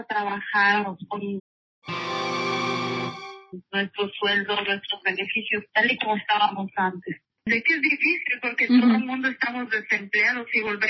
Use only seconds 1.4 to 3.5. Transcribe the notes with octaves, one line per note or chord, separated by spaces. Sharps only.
B2 F3 G4 C#6 D6